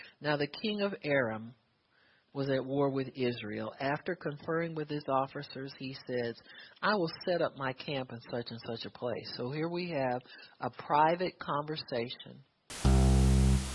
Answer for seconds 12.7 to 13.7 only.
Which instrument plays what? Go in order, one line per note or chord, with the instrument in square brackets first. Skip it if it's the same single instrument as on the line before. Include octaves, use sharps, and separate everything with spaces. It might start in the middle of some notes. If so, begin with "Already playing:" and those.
[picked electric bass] C2